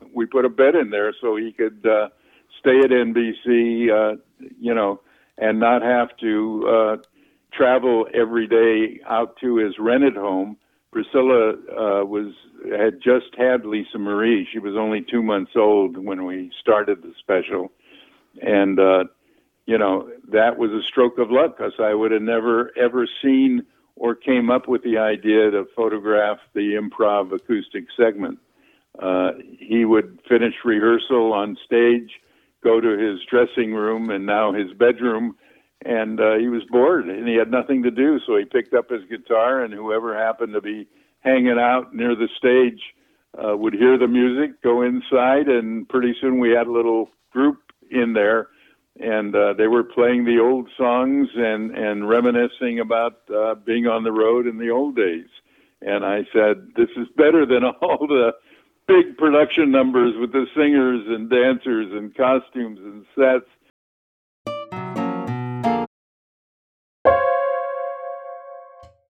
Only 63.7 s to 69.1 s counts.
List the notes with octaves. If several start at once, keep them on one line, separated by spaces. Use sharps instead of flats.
D5
C3 F#3
F3 F#3 A#3 C#4 C#5
B2
F2 D3 A#3 G#4 A4 F5
C5 C#5 F5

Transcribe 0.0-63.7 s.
We put a bed in there so he could uh, stay at NBC, uh, you know, and not have to uh, travel every day out to his rented home. Priscilla uh, was had just had Lisa Marie. She was only two months old when we started the special, and uh, you know that was a stroke of luck because I would have never ever seen or came up with the idea to photograph the improv acoustic segment. Uh, he would finish rehearsal on stage, go to his dressing room and now his bedroom, and uh, he was bored and he had nothing to do, so he picked up his guitar and whoever happened to be hanging out near the stage uh, would hear the music, go inside, and pretty soon we had a little group in there, and uh, they were playing the old songs and and reminiscing about uh, being on the road in the old days. And I said, "This is better than all the big production numbers with the singers and dancers and costumes and sets.